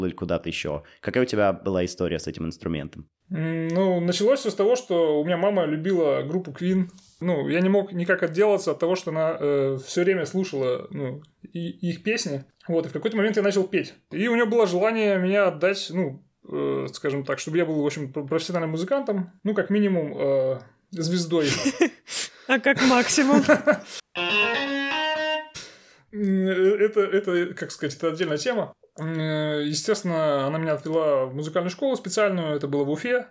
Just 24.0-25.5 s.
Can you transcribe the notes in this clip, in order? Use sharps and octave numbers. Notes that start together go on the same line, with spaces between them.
F3
G#3
A#3
C#4
C#4
D#4
D#4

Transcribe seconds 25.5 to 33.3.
Это, это, как сказать, это отдельная тема. Естественно, она меня отвела в музыкальную школу специальную, это было в Уфе.